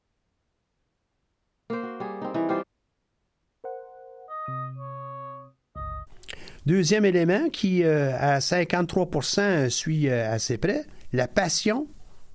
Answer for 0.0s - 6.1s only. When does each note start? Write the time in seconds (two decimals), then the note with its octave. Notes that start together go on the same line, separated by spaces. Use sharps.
1.70 A#3 C5
1.83 F#4
2.00 G3 G#4
2.22 C4 D#4
2.34 E3 D#4
2.49 G3 F4 G4 C5
3.64 A#4 C5 F#5
4.29 D#5
4.46 C3 D#6
4.78 C#5
5.76 G1 C#2 D#5